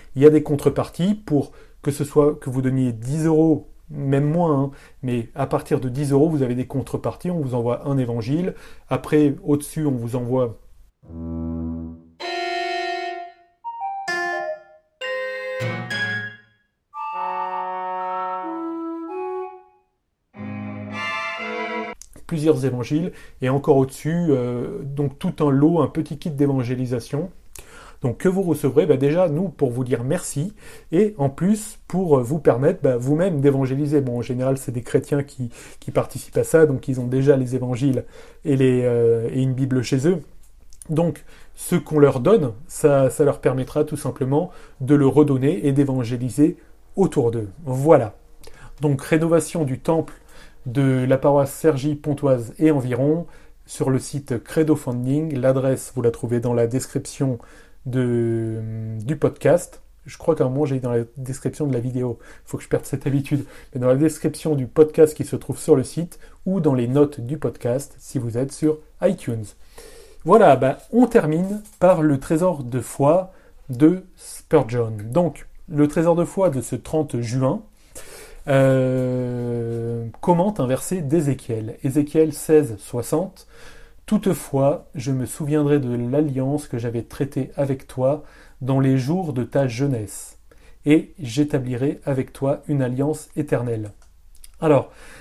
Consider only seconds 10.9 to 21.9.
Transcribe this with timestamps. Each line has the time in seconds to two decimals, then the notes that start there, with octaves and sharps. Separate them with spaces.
11.06 E2
12.20 F4 F#4
13.64 A#5
13.81 G5
14.08 F4
14.33 D#5
15.02 G#3 C5 A#6 F7
15.60 A#2 E3 F#3
15.90 A2 F#3 G#3 G#6
16.94 A5 A#5 D6
17.15 F#3
17.97 E6
18.41 E4
19.08 F#4 G#5
20.33 G#2 C3 G#3
20.92 E5 A5 C6 D6 E6 F6
21.38 A3 E4 B4 F5